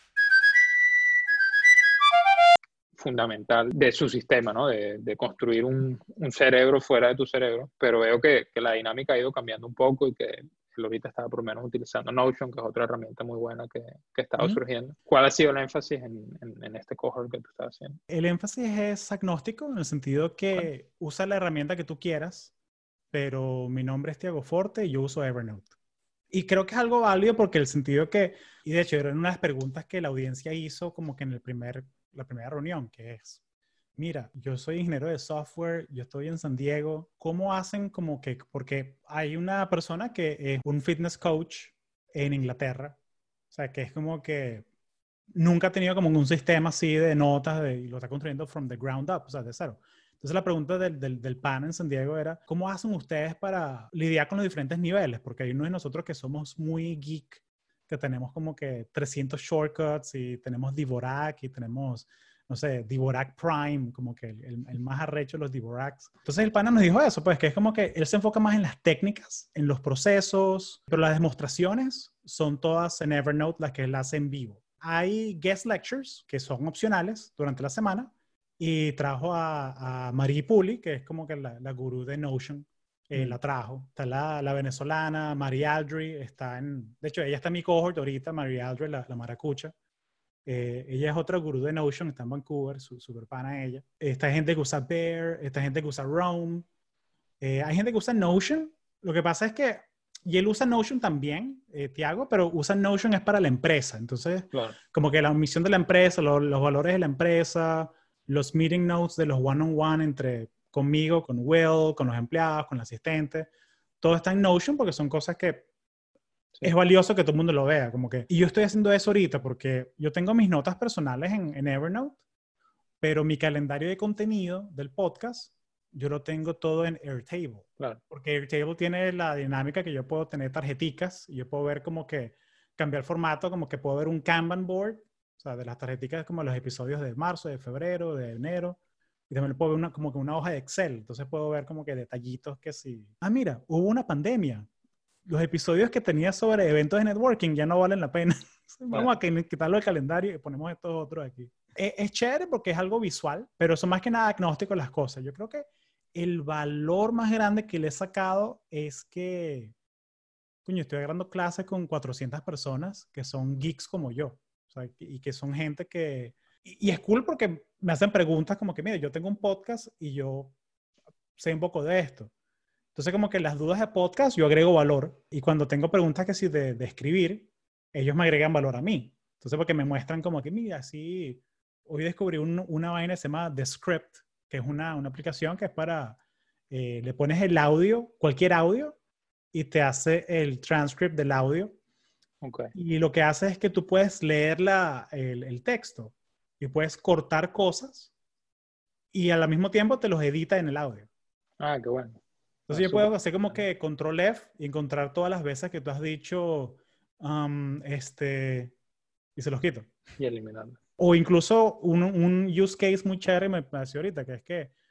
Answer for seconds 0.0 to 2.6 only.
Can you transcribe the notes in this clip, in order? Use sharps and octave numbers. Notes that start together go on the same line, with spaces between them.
G#6
G6
G#6
B6
G#6
G6
G#6
B6
B6
G#6
D6
F5
G5
F5